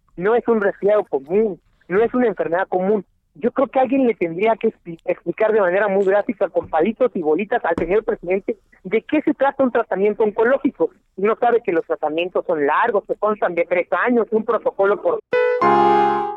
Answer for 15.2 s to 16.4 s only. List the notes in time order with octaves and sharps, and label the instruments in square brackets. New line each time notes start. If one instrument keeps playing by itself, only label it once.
[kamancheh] A4 [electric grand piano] B4
[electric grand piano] C#2 F4 C6 [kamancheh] G4 G#4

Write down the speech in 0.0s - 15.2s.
No es un resfriado común, no es una enfermedad común. Yo creo que alguien le tendría que explicar de manera muy gráfica, con palitos y bolitas, al señor presidente de qué se trata un tratamiento oncológico. No sabe que los tratamientos son largos, que constan de tres años, un protocolo por